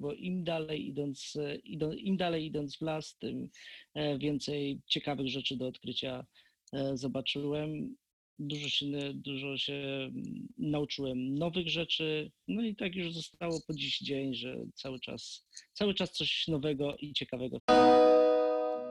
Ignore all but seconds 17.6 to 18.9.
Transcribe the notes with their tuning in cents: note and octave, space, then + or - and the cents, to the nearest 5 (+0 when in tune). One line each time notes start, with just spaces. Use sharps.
B3 +0 D#4 +0